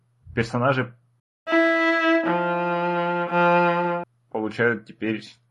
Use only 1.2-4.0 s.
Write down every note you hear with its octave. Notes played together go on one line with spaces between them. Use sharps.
E4
F3
F3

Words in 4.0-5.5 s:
получают теперь